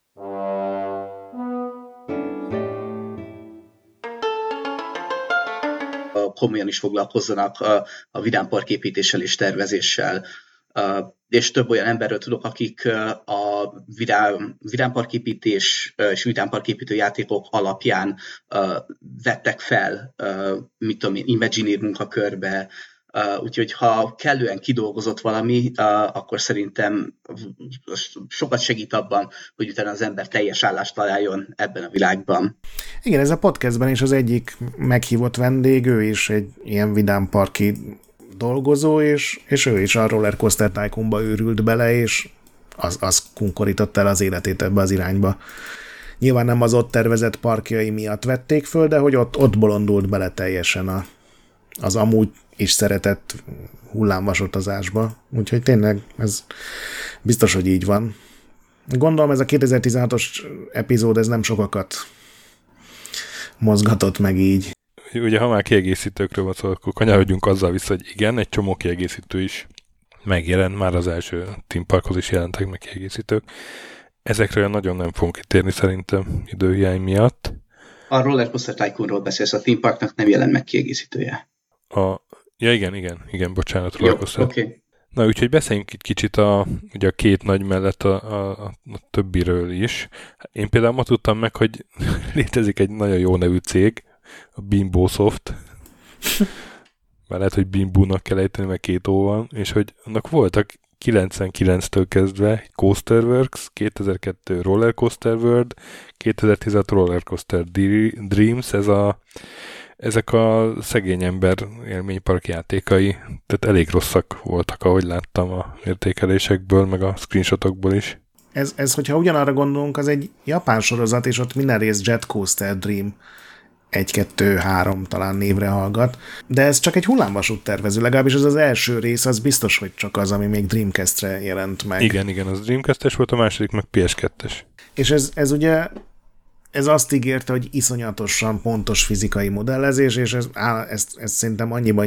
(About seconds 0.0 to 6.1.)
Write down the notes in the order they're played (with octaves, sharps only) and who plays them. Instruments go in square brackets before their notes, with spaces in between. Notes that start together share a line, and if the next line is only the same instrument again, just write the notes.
[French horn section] G2
B3
[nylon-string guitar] G3 B3 C#4 D4 E4 A4
A2 A3 G4 D5 D#5
E4
[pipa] A#3
A4
C#4
C#4
E4
F3
C5
F5
A3
D4
C#4
C#4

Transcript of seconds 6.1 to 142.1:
komolyan is foglalkozzanak a vidámpark építéssel és tervezéssel. És több olyan emberről tudok, akik a vidám, vidámparképítés és vidámparképítő játékok alapján vettek fel, mit tudom én, Imagineer munkakörbe, Uh, úgyhogy ha kellően kidolgozott valami, uh, akkor szerintem sokat segít abban, hogy utána az ember teljes állást találjon ebben a világban. Igen, ez a podcastben is az egyik meghívott vendég, ő is egy ilyen vidámparki dolgozó, és, és ő is a Roller Coaster Tycoonba őrült bele, és az, az kunkorított el az életét ebbe az irányba. Nyilván nem az ott tervezett parkjai miatt vették föl, de hogy ott, ott bolondult bele teljesen a, az amúgy is szeretett hullámvasutazásba. Úgyhogy tényleg ez biztos, hogy így van. Gondolom ez a 2016-os epizód, ez nem sokakat mozgatott meg így. Ugye, ha már kiegészítőkről van szó, akkor kanyarodjunk azzal vissza, hogy igen, egy csomó kiegészítő is megjelent, már az első Team Parkhoz is jelentek meg kiegészítők. Ezekről nagyon nem fogunk kitérni szerintem időhiány miatt. A Roller Coaster Tycoonról beszélsz, a Team Parknak nem jelent meg kiegészítője. A, Ja, igen, igen, igen, bocsánat, oké. Okay. Na, úgyhogy beszéljünk itt kicsit a, ugye a két nagy mellett a, a, a többiről is. Én például ma tudtam meg, hogy létezik egy nagyon jó nevű cég, a Bimbo Soft. Már lehet, hogy Bimbónak kell ejteni, meg két ó van, és hogy annak voltak 99-től kezdve Coasterworks, 2002 Roller Coaster World, 2016 Roller Coaster Dreams, ez a ezek a szegény ember élménypark játékai, tehát elég rosszak voltak, ahogy láttam a értékelésekből, meg a screenshotokból is. Ez, ez hogyha ugyanarra gondolunk, az egy japán sorozat, és ott minden rész Jet Coaster Dream. egy-kettő-három talán névre hallgat, de ez csak egy hullámvasút tervező, legalábbis ez az első rész, az biztos, hogy csak az, ami még Dreamcast-re jelent meg. Igen, igen, az Dreamcast-es volt, a második meg PS2-es. És ez, ez ugye ez azt ígérte, hogy iszonyatosan pontos fizikai modellezés, és ez, á, ez, ez szerintem annyiban